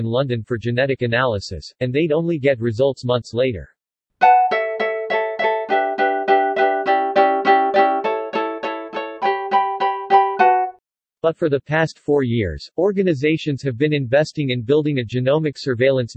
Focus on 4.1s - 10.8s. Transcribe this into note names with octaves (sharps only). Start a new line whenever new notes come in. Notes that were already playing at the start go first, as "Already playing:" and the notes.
B4 F#5 A5
A4 C#5 E5
A4 C#5 E5
A4 C#5 E5
A4 C#5 E5
D4 G4 B4 E5
D4 G4 B4 E5
D4 G4 B4 E5
D4 G4 B4 E5
C#4 E4 G4 D5
C#4 E4 G4 D5
C#4 E4 G4 D5
C#4 E4 G4 D5
E4 A4 C#5
E4 A4 C#5
E4 A4 C#5
E4 A4 C#5
G4 C#5 G5 B5
G4 C#5 G5 B5
G4 C#5 G5 B5
G4 C#5 G5 B5
F#4 B4 F#5 A5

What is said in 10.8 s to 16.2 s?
But for the past four years, organizations have been investing in building a genomic surveillance